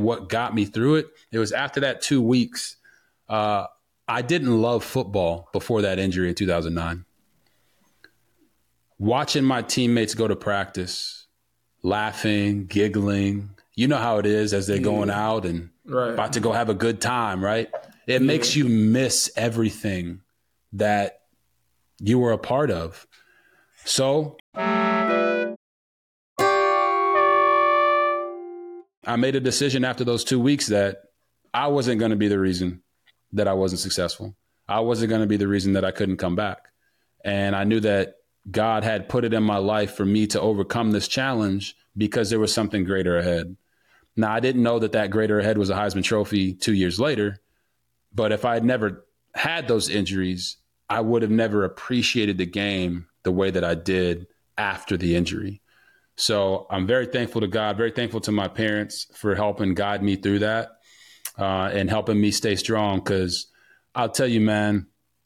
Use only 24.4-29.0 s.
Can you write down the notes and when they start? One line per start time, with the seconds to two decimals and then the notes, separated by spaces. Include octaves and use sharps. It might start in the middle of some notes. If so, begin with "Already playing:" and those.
24.57 F#3 G3 A3 E5
25.08 F4 B4 D5
26.39 F4 G4 D5 C#6
27.15 D5